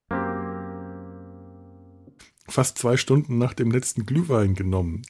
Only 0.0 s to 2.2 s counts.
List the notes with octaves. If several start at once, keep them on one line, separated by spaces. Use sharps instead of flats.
F#2 A#3 C4 G4